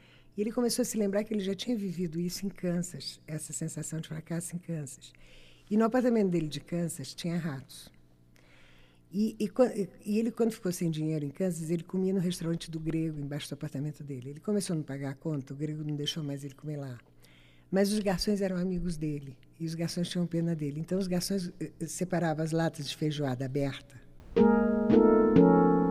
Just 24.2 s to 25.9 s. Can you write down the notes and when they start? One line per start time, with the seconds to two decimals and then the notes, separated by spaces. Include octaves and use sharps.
24.37 G#3 A#3 G#4 A#4
24.90 A3 B3 D#4 F4 A4 A#4
25.36 F3 C#4 A4 A#4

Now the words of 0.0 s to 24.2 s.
E ele começou a se lembrar que ele já tinha vivido isso em Kansas, essa sensação de fracasso em Kansas. E no apartamento dele de Kansas tinha ratos. E, e, e, ele, quando ficou sem dinheiro em Kansas, ele comia no restaurante do grego, embaixo do apartamento dele. Ele começou a não pagar a conta, o grego não deixou mais ele comer lá. Mas os garçons eram amigos dele, e os garçons tinham pena dele. Então, os garçons eh, eh, separavam as latas de feijoada aberta